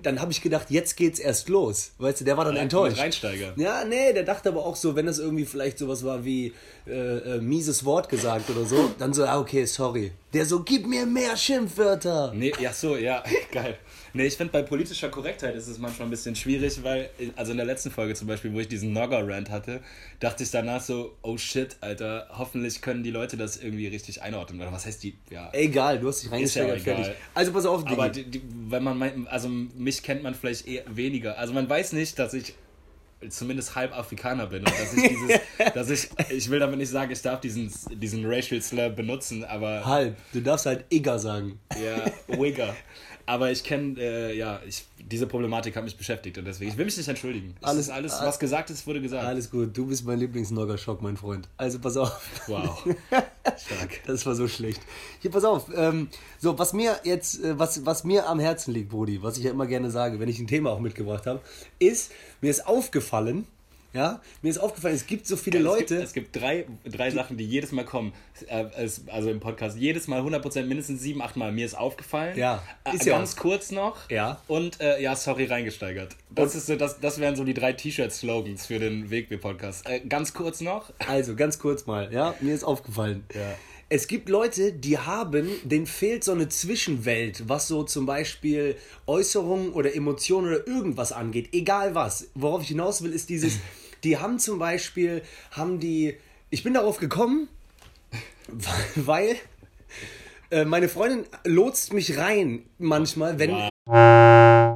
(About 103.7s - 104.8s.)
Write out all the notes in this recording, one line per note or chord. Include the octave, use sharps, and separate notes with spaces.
A#2